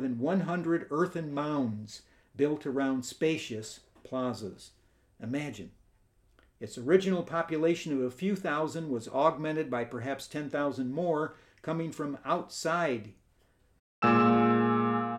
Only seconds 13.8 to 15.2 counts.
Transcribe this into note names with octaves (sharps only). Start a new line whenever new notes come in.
A#2 G#3 G#5 E6 E7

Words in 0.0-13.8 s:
than 100 earthen mounds built around spacious plazas. Imagine its original population of a few thousand was augmented by perhaps 10,000 more coming from outside